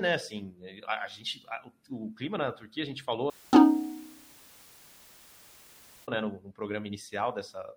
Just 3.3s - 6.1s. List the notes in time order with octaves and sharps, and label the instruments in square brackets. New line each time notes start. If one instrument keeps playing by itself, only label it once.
[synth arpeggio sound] B3 C#4 D#4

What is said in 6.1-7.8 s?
né, no, no, programa inicial dessa,